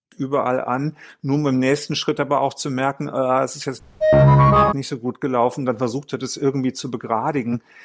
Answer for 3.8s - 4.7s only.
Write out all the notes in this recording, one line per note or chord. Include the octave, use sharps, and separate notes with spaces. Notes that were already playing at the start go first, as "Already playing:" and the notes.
D#5
C#2
B5
C#6
G#3 G#4 D#6